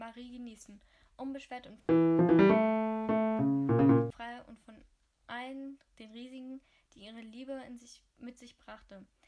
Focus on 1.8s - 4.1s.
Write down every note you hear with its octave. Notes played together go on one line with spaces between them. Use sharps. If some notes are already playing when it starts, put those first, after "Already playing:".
E3
F3
E3
G3
A3
A3
C#3
A#2
C#3
A#2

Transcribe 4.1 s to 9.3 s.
frei und von allen den Riesigen, die ihre Liebe in sich, mit sich brachte,